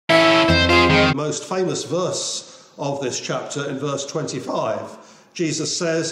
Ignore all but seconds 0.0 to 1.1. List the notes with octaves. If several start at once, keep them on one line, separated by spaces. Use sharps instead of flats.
C#4 E4 A4
F2 C4 B4 C5
F4 G#4 C5
D#3 G#3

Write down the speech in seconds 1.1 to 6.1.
most famous verse of this chapter, in verse 25. Jesus says,